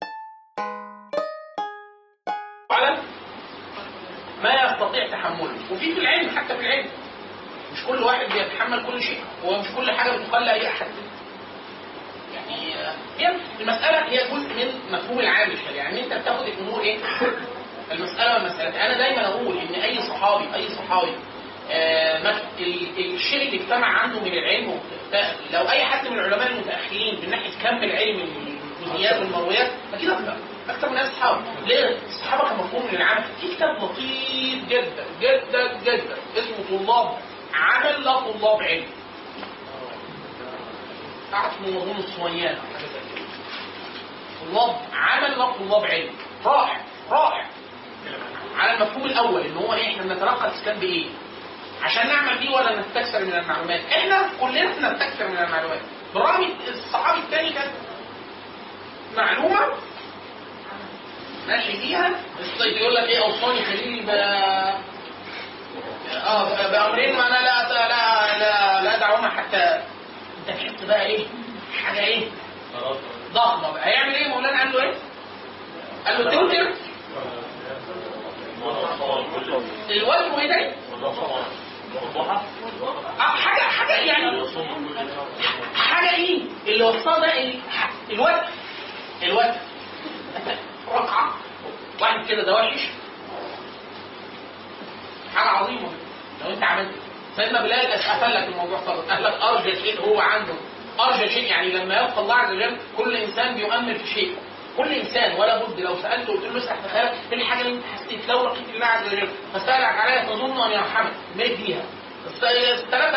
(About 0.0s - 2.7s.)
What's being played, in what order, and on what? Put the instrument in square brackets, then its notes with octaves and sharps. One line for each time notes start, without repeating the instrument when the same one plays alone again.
[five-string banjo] A5
G#3 B4
D5 D#5
G#4
G#4 F#5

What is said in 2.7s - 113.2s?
على ما يستطيع تحمله. وفي في العلم حتى في العلم. مش كل واحد بيتحمل كل شيء. ومش كل حاجة بتقال لاي أحد. يعني آه، هي المسألة هي جزء من مفهوم العام يعني أنت بتاخد الأمور إيه؟ المسألة والمسألة. أنا دايما أقول إن أي صحابي أي صحابي الشيء اللي اجتمع عنده من العلم لو أي حد من العلماء المتأخرين من ناحية كم العلم الجزئيات والمرويات أكيد أكتر من الصحابه ليه؟ الصحابه كان مفهوم للعمل في كتاب لطيف جدا جدا جدا اسمه طلاب عمل لا طلاب علم. اسمه مضمون كده. طلاب عمل لا طلاب علم. رائع رائع. على المفهوم الأول إن هو إيه إحنا بنتلقى الاسلام بايه عشان نعمل بيه ولا نستكثر من المعلومات. إحنا كلنا بنستكثر من المعلومات. بالرغم الصحابي الثاني كان معلومة ماشي فيها. الصيد يقول لك إيه؟ أوصاني خليلي ب آه بأمرين. ما أنا لا لا لا لا دعونا حتى أنت تحس بقى إيه؟ حاجة إيه؟ ضخمة بقى. هيعمل إيه؟ مولانا قال له إيه؟ قال له توتر. الوزن وايه ده؟ آه، حاجة حاجة يعني حاجة إيه؟ اللي وصلها ده ال- الوقت الوقت رقعه واحد كده ده وحش. حاجة عظيمة. لو أنت عملت. سيدنا بلال قفل لك الموضوع خالص قال لك أرجى شيء هو عنده. أرجى شيء يعني لما يلقى الله عز وجل كل إنسان بيؤمل في شيء. كل إنسان ولا بد لو سالته قلت له اسرح تخيل إيه الحاجة اللي أنت حسيت؟ لو لقيت الله عز وجل فسألك عليها تظن أن يرحمك. مات بيها الثلاثة